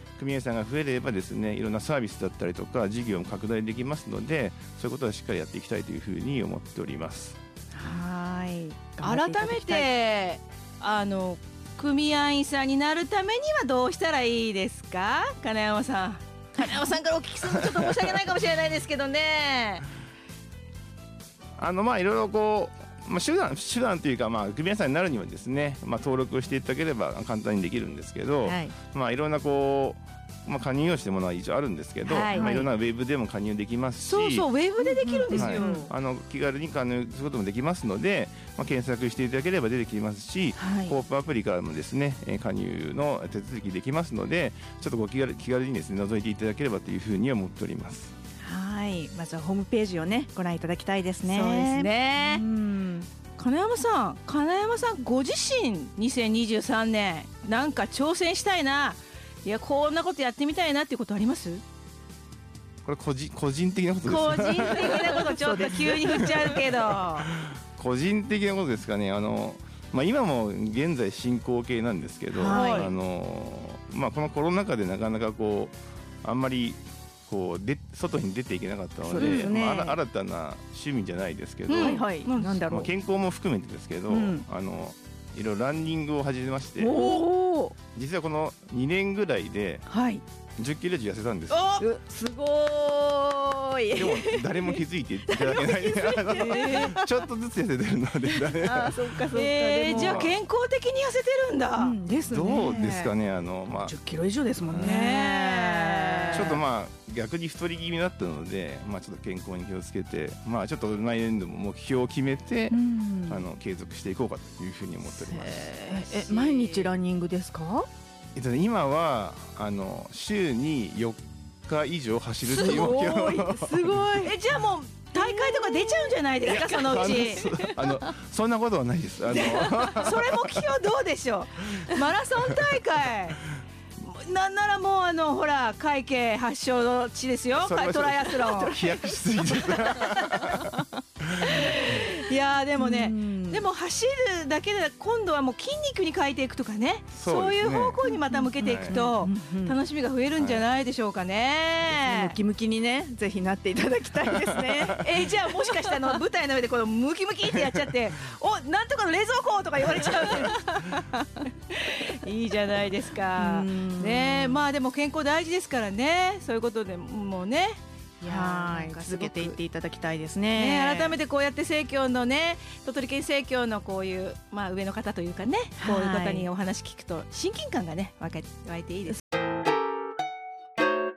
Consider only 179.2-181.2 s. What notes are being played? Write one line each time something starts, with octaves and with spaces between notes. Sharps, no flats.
E2 A2 A#4 C5
C#4 G4 A4 A#4 G5 A#5
F#5
A3 D#4 F#4 C5 C#5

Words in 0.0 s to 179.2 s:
組合さんが増えればですねいろんなサービスだったりとか事業も拡大できますのでそういうことはしっかりやっていきたいというふうに思っております。はい。改めてあの組合員さんになるためにはどうしたらいいですか？金山さん。金山さんからお聞きするのちょっと申し訳ないかもしれないですけどね。あのまあいろいろこうまあ、手段手段というか、まあ、組合さんになるにはですね、まあ、登録をしていただければ簡単にできるんですけど、はい。まあ、いろんなこうまあ、加入用紙というものは一応あるんですけど、はい、まあ、いろんなウェブでも加入できますしそうそうウェブでできるんですよ、はい、あの気軽に加入することもできますので、まあ、検索していただければ出てきますし、はい、コープアプリからもですね加入の手続きできますのでちょっとご気軽気軽にですね覗いていただければというふうに思っております。はい。まずはホームページをねご覧いただきたいですね。そうですね、金山さん金山さんご自身2023年なんか挑戦したいな いやこんなことやってみたいなっていうことあります？これ個人個人的なことです個人的なことちょっと急に振っちゃうけど。個人的なことですかね。あのまあ、今も現在進行形なんですけど、はい、あのまあ、このコロナ禍でなかなかこうあんまりこうで外に出ていけなかったので、ね、まあ、新たな趣味じゃないですけど、うん。はい、なんだろう、まあ、健康も含めてですけど、うん、あのいろいろランニングを始めまして。実はこの2年ぐらいで 10キロ以上痩せたんです すごい。でも誰も気づいていただけない。ちょっとずつ痩せてるのであそっかそっか、えー、じゃあ健康的に痩せてるんだ、うん、ですね。どうですかねあのまあ。10キロ以上ですもんね。ちょっとまあ逆に太り気味だったので、まあ、ちょっと健康に気をつけて、まあ、ちょっと来年度も目標を決めて、うん、あの継続していこうかというふうに思っております。え毎日ランニングですか？えっと、今はあの週に4 日以上走るっていう目標すごい。えじゃあもう大会とか出ちゃうんじゃないですかそのうち。あのそんなことはないです。あの。それ目標どうでしょう？マラソン大会。なんならもうあのほら会計発祥の地ですよ。トライアスロン。飛躍しすぎていやでもねでも走るだけで今度はもう筋肉に変えていくとかねそういう方向にまた向けていくと楽しみが増えるんじゃないでしょうかね、ムキムキにねぜひなっていただきたいですね。えー、じゃあもしかしたら舞台の上でこのムキムキってやっちゃって おなんとかの冷蔵庫とか言われちゃう。いいじゃないですか。ねまあでも健康大事ですからね。そういうことでもうねはい。続けていっていただきたいですね、ね、改めてこうやって生協のね鳥取県生協のこういう、まあ、上の方というかねこういう方にお話聞くと親近感がね湧いていいですね。